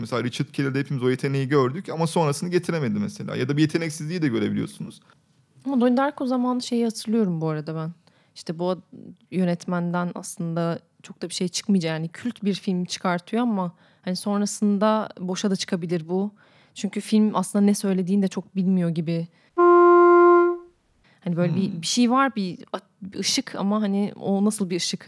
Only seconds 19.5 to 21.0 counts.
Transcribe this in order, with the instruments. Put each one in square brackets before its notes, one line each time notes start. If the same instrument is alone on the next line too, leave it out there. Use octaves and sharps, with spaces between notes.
[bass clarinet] F4